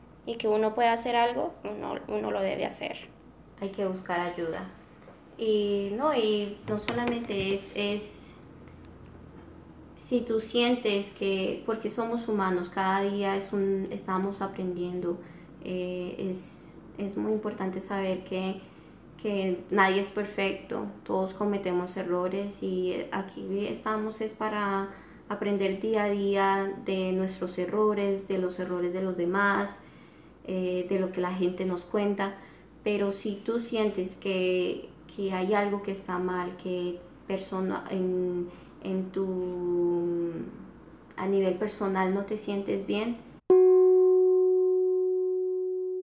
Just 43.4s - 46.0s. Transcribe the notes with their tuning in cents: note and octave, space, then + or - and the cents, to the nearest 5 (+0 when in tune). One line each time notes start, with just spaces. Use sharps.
F#4 +0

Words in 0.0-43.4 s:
y que uno puede hacer algo, uno, uno lo debe hacer. Hay que buscar ayuda. Y no, y no solamente es, es si tú sientes que, porque somos humanos, cada día es un, estamos aprendiendo, eh, es, es muy importante saber que, que nadie es perfecto, todos cometemos errores y aquí estamos es para aprender día a día de nuestros errores, de los errores de los demás, eh, de lo que la gente nos cuenta. Pero si tú sientes que, que hay algo que está mal, que persona en, en tu a nivel personal no te sientes bien,